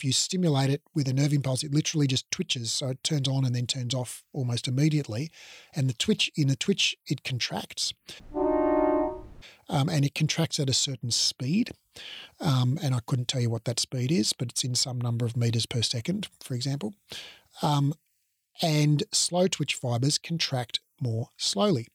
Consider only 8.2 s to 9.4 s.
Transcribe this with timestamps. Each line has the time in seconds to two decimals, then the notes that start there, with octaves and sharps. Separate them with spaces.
8.34 D4 D#4 F4 F#4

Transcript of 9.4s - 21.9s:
um, and it contracts at a certain speed. Um, and I couldn't tell you what that speed is, but it's in some number of meters per second, for example. Um, and slow twitch fibers contract more slowly.